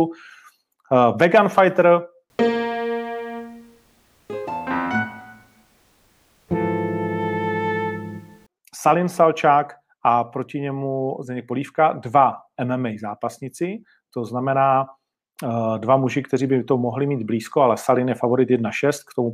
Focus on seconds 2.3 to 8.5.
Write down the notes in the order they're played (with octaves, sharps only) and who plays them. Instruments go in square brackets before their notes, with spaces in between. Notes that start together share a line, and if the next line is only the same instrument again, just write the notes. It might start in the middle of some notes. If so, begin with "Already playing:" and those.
[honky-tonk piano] A#3
[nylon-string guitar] G#4 C5
E2 F5 A5
[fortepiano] F2 C4
[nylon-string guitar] A2 A3 [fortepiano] F#5 F#6
[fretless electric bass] G#2 E3 F3 [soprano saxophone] A4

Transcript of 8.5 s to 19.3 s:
Salim Salčák a proti němu Zdeněk Polívka, dva MMA zápasníci, to znamená dva muži, kteří by to mohli mít blízko, ale Salin je favorit 1-6, k tomu